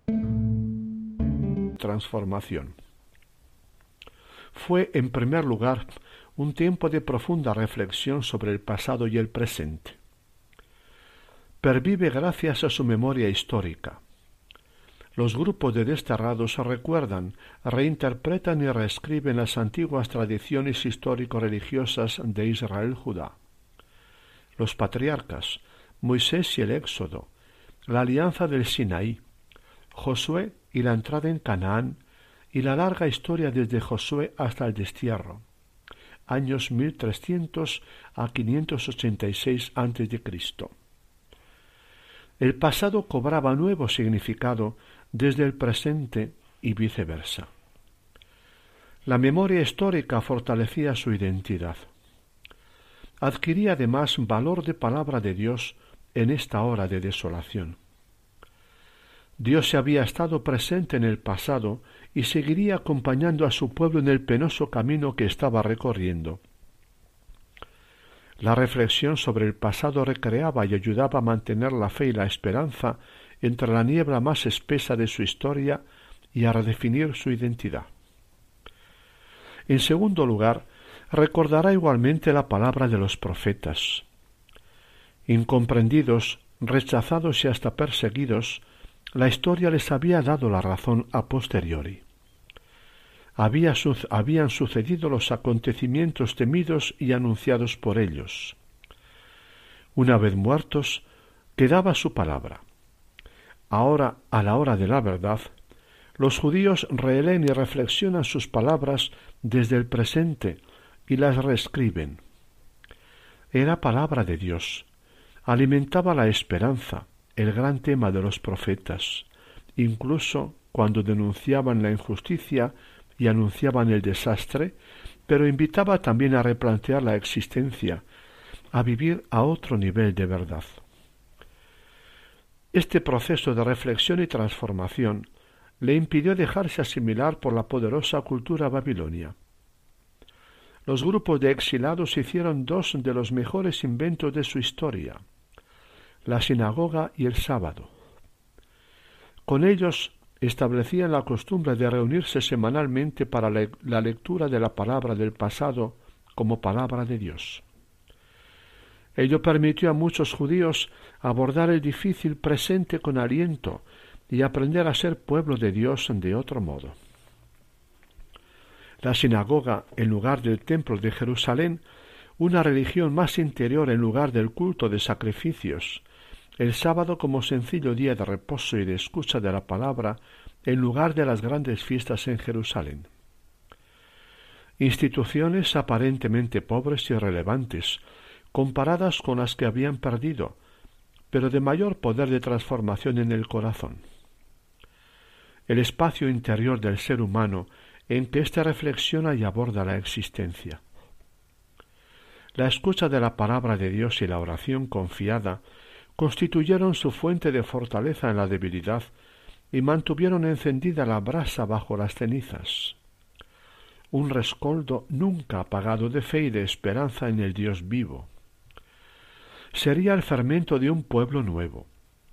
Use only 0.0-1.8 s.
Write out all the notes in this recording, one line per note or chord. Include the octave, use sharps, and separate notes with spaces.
A3
B1 A2
D2 C#3 A3
G3
G3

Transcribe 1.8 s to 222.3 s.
transformación fue, en primer lugar, un tiempo de profunda reflexión sobre el pasado y el presente. Pervive gracias a su memoria histórica. Los grupos de desterrados recuerdan, reinterpretan y reescriben las antiguas tradiciones histórico-religiosas de Israel-Judá. Los patriarcas, Moisés y el Éxodo, la alianza del Sinaí, Josué y la entrada en Canaán y la larga historia desde Josué hasta el destierro, años 1300 a 586 a.C. El pasado cobraba nuevo significado desde el presente y viceversa. La memoria histórica fortalecía su identidad. Adquiría además valor de palabra de Dios en esta hora de desolación. Dios se había estado presente en el pasado y seguiría acompañando a su pueblo en el penoso camino que estaba recorriendo. La reflexión sobre el pasado recreaba y ayudaba a mantener la fe y la esperanza entre la niebla más espesa de su historia y a redefinir su identidad. En segundo lugar, recordará igualmente la palabra de los profetas. Incomprendidos, rechazados y hasta perseguidos, la historia les había dado la razón a posteriori habían sucedido los acontecimientos temidos y anunciados por ellos. Una vez muertos, quedaba su palabra. Ahora, a la hora de la verdad, los judíos releen y reflexionan sus palabras desde el presente y las reescriben. Era palabra de Dios, alimentaba la esperanza, el gran tema de los profetas, incluso cuando denunciaban la injusticia y anunciaban el desastre, pero invitaba también a replantear la existencia, a vivir a otro nivel de verdad. Este proceso de reflexión y transformación le impidió dejarse asimilar por la poderosa cultura babilonia. Los grupos de exilados hicieron dos de los mejores inventos de su historia, la sinagoga y el sábado. Con ellos establecían la costumbre de reunirse semanalmente para la lectura de la palabra del pasado como palabra de Dios. Ello permitió a muchos judíos abordar el difícil presente con aliento y aprender a ser pueblo de Dios de otro modo. La sinagoga, en lugar del templo de Jerusalén, una religión más interior en lugar del culto de sacrificios, el sábado como sencillo día de reposo y de escucha de la palabra en lugar de las grandes fiestas en Jerusalén. Instituciones aparentemente pobres y relevantes, comparadas con las que habían perdido, pero de mayor poder de transformación en el corazón. El espacio interior del ser humano en que éste reflexiona y aborda la existencia. La escucha de la palabra de Dios y la oración confiada constituyeron su fuente de fortaleza en la debilidad y mantuvieron encendida la brasa bajo las cenizas. Un rescoldo nunca apagado de fe y de esperanza en el Dios vivo. Sería el fermento de un pueblo nuevo.